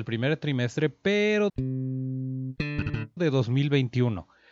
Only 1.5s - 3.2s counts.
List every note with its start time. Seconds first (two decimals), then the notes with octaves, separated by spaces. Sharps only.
1.58 C3
2.60 D3
2.78 F2
2.86 G2
2.94 A2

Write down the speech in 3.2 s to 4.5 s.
de 2021.